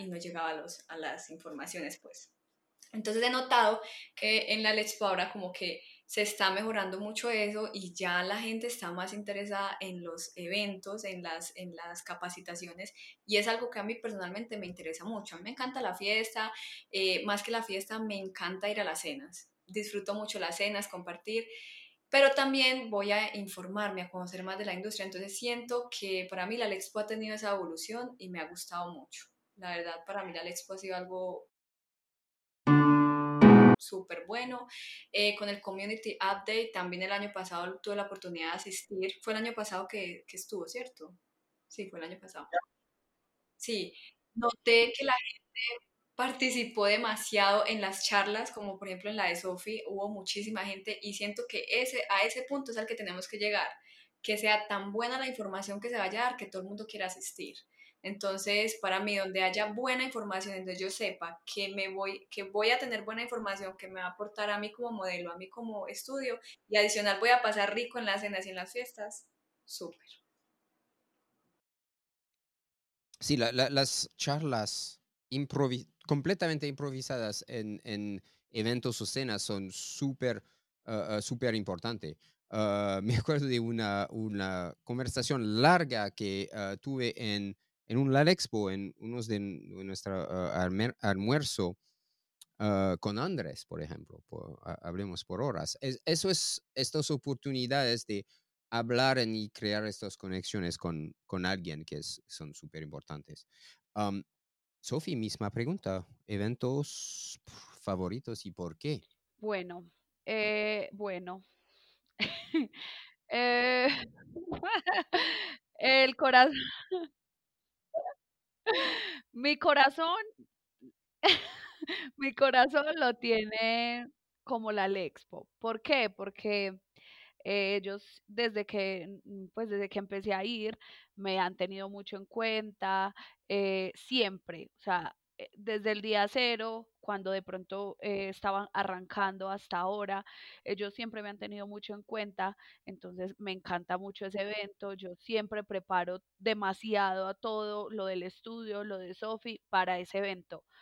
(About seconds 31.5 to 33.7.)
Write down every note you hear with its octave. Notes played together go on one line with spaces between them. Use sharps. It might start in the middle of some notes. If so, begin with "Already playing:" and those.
D3 D4
G#2 B2 G#3 E4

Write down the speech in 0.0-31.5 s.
y no llegaba los, a las informaciones, pues. Entonces he notado que en la Let's ahora como que se está mejorando mucho eso y ya la gente está más interesada en los eventos, en las, en las capacitaciones y es algo que a mí personalmente me interesa mucho. A mí me encanta la fiesta, eh, más que la fiesta me encanta ir a las cenas. Disfruto mucho las cenas, compartir, pero también voy a informarme, a conocer más de la industria. Entonces siento que para mí la Expo ha tenido esa evolución y me ha gustado mucho. La verdad, para mí la Expo ha sido algo